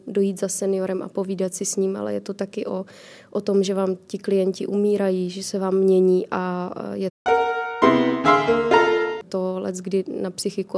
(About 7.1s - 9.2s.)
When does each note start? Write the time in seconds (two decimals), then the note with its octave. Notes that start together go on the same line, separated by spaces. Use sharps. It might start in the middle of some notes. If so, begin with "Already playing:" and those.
7.26 A#4 F#5
7.82 C3 B3 E4 C6
8.24 D3 G#4 E5 F5 C6 E6
8.48 A#3
8.71 F4 A4 A#5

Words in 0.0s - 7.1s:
dojít za seniorem a povídat si s ním, ale je to taky o, o tom, že vám ti klienti umírají, že se vám mění a je